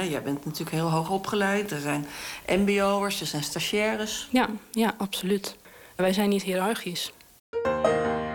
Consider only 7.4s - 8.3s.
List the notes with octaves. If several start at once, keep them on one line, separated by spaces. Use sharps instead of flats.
A#4
D#2 C5
D#3 A#3 D#5
D#2